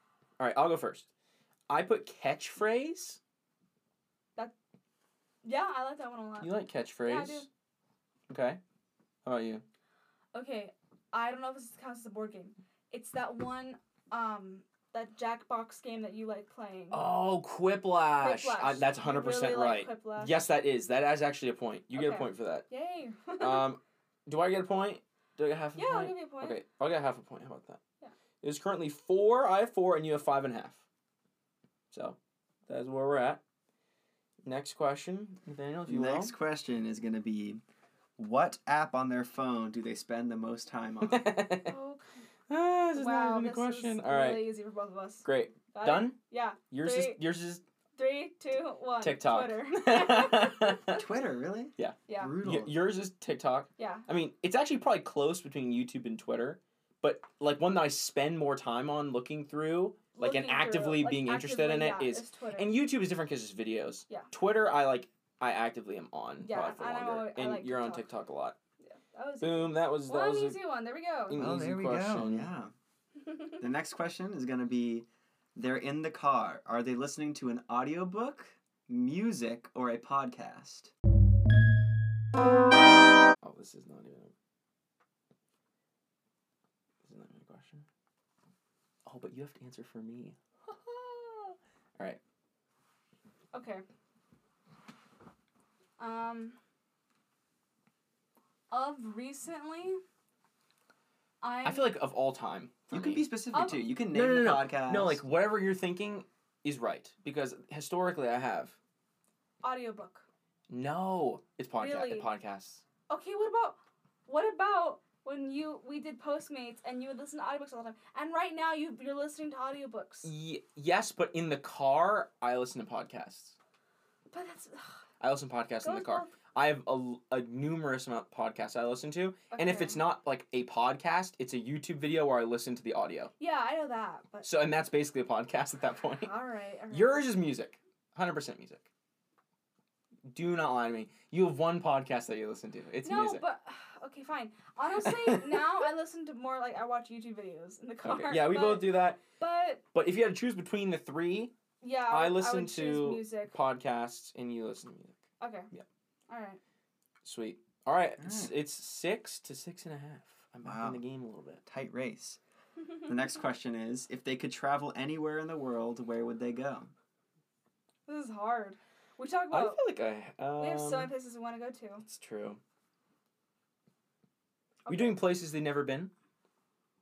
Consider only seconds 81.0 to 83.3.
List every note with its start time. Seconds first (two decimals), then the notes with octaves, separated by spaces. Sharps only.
81.04 A#1 G2
81.46 A2 G#6
82.34 B3 C4
82.72 G3 D#4 G5